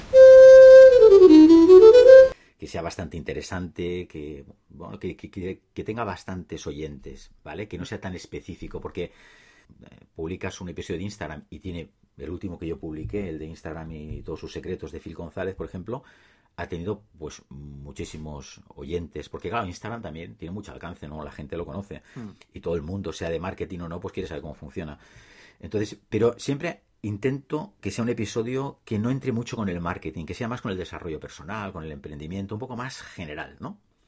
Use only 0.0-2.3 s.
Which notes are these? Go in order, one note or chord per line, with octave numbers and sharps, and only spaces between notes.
C5
B4
A4
G4
F#4
D#4
E4
F#4
A4
B4
C5